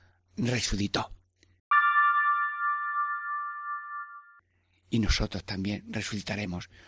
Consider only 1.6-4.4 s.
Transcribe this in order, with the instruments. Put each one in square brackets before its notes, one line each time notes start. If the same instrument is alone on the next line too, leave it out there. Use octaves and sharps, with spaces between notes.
[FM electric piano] D6 F6 A6